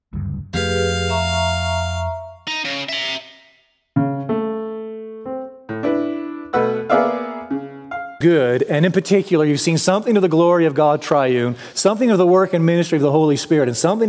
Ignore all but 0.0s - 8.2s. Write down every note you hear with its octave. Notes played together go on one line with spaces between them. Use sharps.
F#1 D2 G2
F2 F3 A3 G4 G#4 B4 F5
E5 A#5 C#6
D#4
C#3
E5 A#5
C#3
A3
C4
A2
D4 E4 B4
B2 A3 B4 F#5 E6
A#3 B3 G#4 D5 E5 F5
C#3
F5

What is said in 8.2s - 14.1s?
good, and in particular, you've seen something of the glory of God triune, something of the work and ministry of the Holy Spirit, and something